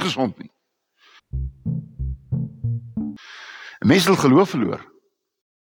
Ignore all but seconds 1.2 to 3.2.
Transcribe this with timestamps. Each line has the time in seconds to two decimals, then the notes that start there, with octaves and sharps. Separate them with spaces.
1.33 C2
1.66 C3 E3 A3
1.99 C2
2.32 C3 E3 A3
2.64 A#2
2.97 A3 D4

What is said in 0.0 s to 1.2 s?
nie gesond nie.